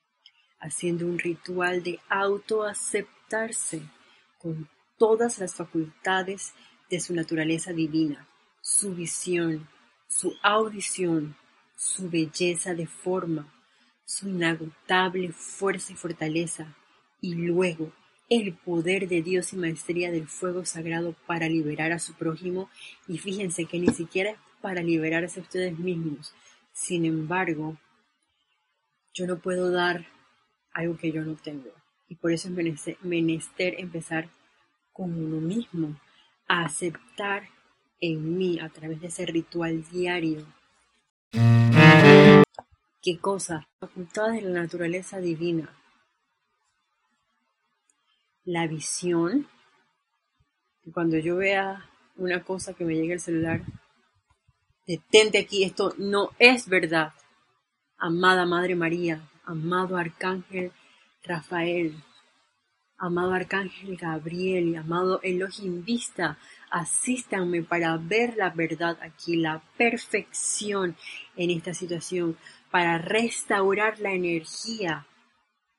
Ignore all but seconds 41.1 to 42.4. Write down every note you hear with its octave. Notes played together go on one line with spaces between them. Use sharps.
A#2
D#3 E3
D3 G3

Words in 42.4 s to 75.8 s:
¿Qué cosa? Facultades de la naturaleza divina. La visión. Cuando yo vea una cosa que me llegue al celular, detente aquí, esto no es verdad. Amada Madre María, amado Arcángel Rafael, amado Arcángel Gabriel y amado Elohim Vista, asístanme para ver la verdad aquí, la perfección en esta situación para restaurar la energía